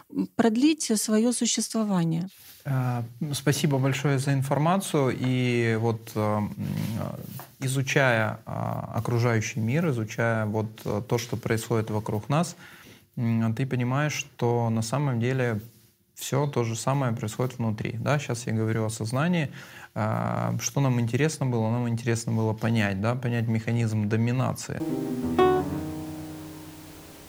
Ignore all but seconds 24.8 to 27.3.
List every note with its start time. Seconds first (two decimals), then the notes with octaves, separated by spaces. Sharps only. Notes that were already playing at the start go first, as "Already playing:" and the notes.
Already playing: D#3 E3
24.89 C3
25.06 B2
25.23 E2
25.39 D3 F#4
25.56 F#2
25.72 D#3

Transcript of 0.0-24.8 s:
продлить свое существование. Э, спасибо большое за информацию. И вот э, изучая окружающий мир, изучая вот то, что происходит вокруг нас, ты понимаешь, что на самом деле все то же самое происходит внутри. Да? Сейчас я говорю о сознании. А, что нам интересно было? Нам интересно было понять, да, понять механизм доминации.